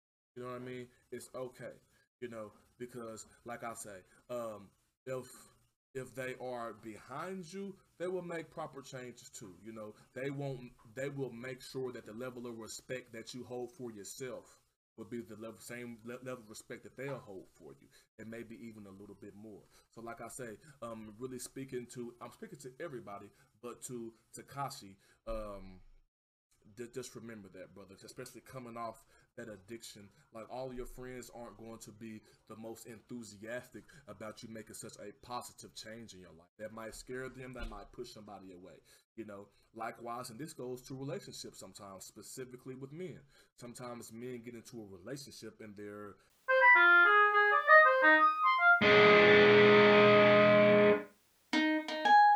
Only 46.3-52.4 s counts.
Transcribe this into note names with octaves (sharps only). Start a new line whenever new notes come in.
C5
B5
F4
G#4
G#4
D5
D#5
C5
D#4
D#6
C6
F5
G#3 D4
D#4
D#4
G#5